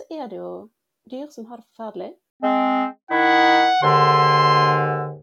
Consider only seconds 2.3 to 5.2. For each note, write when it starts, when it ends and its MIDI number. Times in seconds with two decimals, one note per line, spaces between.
2.43 2.86 56
2.43 2.86 60
3.11 3.71 51
3.11 3.71 63
3.11 3.71 64
3.11 3.83 78
3.83 5.18 39
3.83 5.18 44
3.83 5.18 50
3.83 4.84 84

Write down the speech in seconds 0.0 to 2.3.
så er det jo dyr som har det forferdelig,